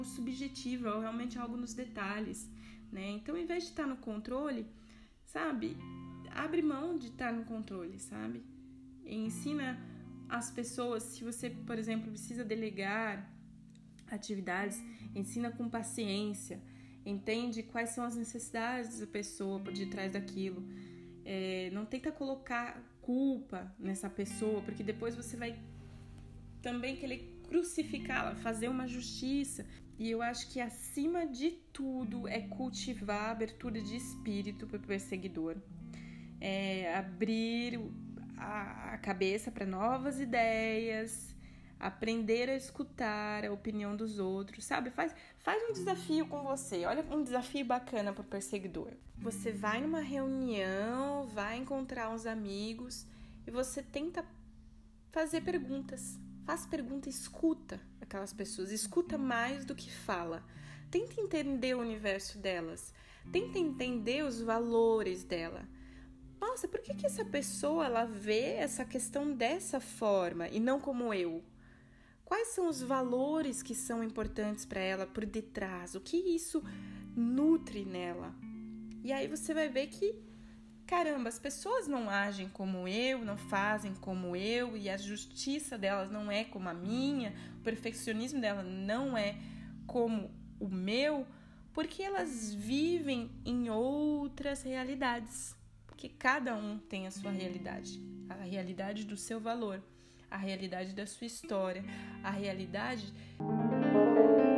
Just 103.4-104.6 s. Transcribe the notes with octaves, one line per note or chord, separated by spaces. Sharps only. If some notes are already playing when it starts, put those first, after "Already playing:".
Already playing: D#3 G#3 A#3
A3
A#3
C4
D4
G#3 D4
A#3
A3 C#4
C4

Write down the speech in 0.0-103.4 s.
subjetivo, é realmente algo nos detalhes, né? Então, em vez de estar no controle, sabe, abre mão de estar no controle, sabe? E ensina as pessoas, se você, por exemplo, precisa delegar atividades, ensina com paciência, entende quais são as necessidades da pessoa por detrás daquilo. É, não tenta colocar culpa nessa pessoa, porque depois você vai também querer crucificá-la, fazer uma justiça. E eu acho que acima de tudo é cultivar a abertura de espírito para o perseguidor, é abrir a cabeça para novas ideias, aprender a escutar a opinião dos outros, sabe? Faz, faz um desafio com você. Olha um desafio bacana para o perseguidor. Você vai numa reunião, vai encontrar uns amigos e você tenta fazer perguntas Faz pergunta, escuta aquelas pessoas, escuta mais do que fala. Tenta entender o universo delas, tenta entender os valores dela. Nossa, por que, que essa pessoa ela vê essa questão dessa forma e não como eu? Quais são os valores que são importantes para ela por detrás? O que isso nutre nela? E aí você vai ver que caramba, as pessoas não agem como eu, não fazem como eu, e a justiça delas não é como a minha, o perfeccionismo dela não é como o meu, porque elas vivem em outras realidades. Porque cada um tem a sua realidade, a realidade do seu valor, a realidade da sua história, a realidade.